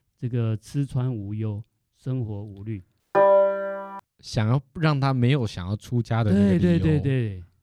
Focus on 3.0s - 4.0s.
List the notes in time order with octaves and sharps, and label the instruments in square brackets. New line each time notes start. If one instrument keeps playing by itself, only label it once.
[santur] G3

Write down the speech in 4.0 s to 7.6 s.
想要让他没有想要出家的对对对对，